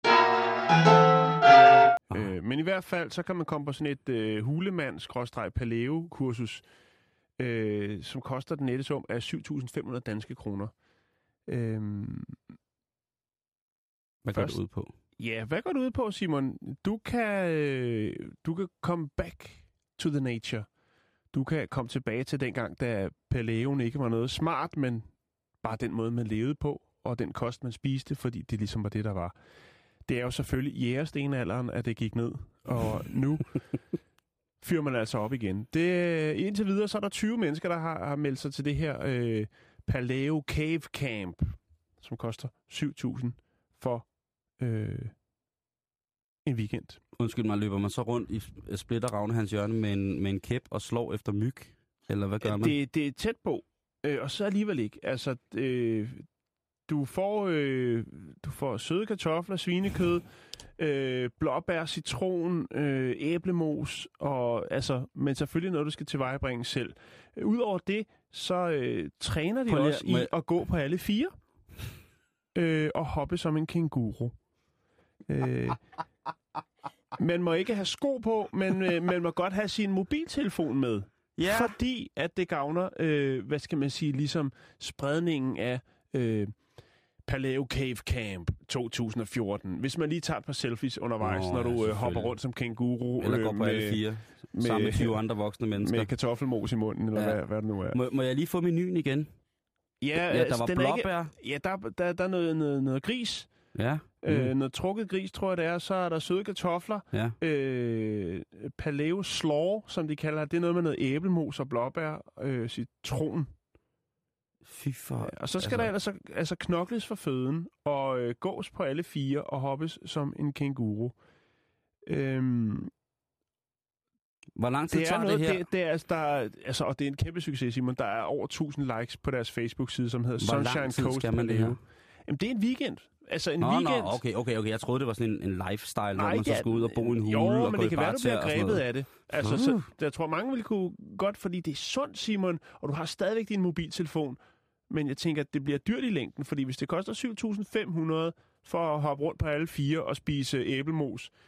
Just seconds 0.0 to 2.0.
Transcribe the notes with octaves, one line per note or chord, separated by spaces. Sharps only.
A2 E4 F#4 A#4 D#5
E5
D#3 B4 G#5
C4 A4 E5 F#5
B2 A3 G4 F5